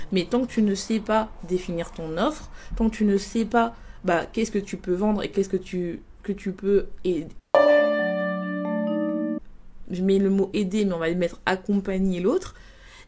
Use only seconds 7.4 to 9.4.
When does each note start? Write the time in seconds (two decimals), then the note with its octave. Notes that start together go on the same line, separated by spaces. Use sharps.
7.55 D4 D5
7.77 A3
7.99 F#3
8.21 F#3
8.43 D4
8.65 A3
8.87 D#4
9.09 A#3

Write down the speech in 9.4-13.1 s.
je mets le mot aider, mais on va le mettre accompagner l'autre,